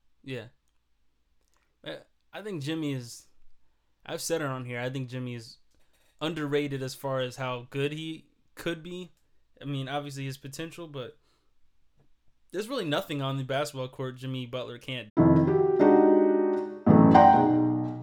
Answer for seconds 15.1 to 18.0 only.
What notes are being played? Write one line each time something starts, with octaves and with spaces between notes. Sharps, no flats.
F2 D#3 E4
F#4 G4
G#3 D4 D#4 F#4 G4
A1 F#2 E3 A3
D5 F#5 G5 A#5 C6
B1 G#4